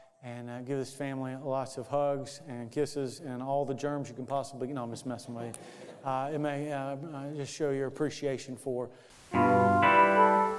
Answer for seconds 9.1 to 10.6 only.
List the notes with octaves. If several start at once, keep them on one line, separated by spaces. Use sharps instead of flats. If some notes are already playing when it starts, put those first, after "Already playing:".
G2 B2 F4
G3 E4 B4
A4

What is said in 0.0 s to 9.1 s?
and uh, give this family lots of hugs and kisses and all the germs you can possibly. No, I'm just messing with you. Uh, it may uh, uh just show your appreciation for